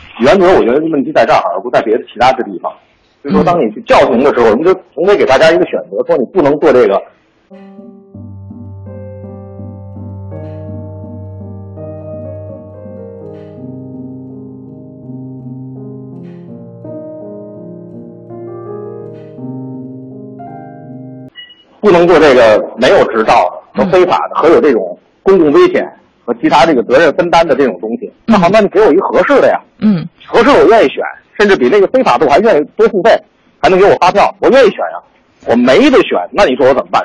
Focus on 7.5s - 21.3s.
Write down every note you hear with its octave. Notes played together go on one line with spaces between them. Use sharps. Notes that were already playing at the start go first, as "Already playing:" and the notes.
Already playing: G3 C#5
G3
G2
G2
G3 C5
G3
G2
G2
D#3 C#5
G2
G2
G3
D#3 D#5
D#5
G2
C#5
G2 C#5
C5
G3
A#4
D#3 G#4
C3
C3
G#3
D#3
C3
C3
G#3
F3
A#2
A#2 D#4
G#3
F3
A#2
A#2 F4
G4
G#3 G#4
A#4
D#3
C3
C3
G#3
F5
D#3 G5
C3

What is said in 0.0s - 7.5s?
原则我觉得问题在这儿，而不在别的其他的地方。所以说，当你去叫停的时候，你就总得给大家一个选择，说你不能做这个，